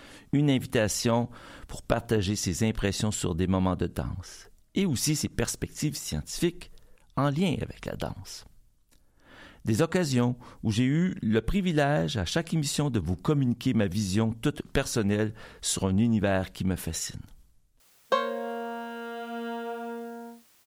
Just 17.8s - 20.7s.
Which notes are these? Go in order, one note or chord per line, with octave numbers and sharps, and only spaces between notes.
A#3 C5 C#5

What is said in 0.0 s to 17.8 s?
une invitation pour partager ses impressions sur des moments de danse et aussi ses perspectives scientifiques en lien avec la danse. Des occasions où j'ai eu le privilège à chaque émission de vous communiquer ma vision toute personnelle sur un univers qui me fascine.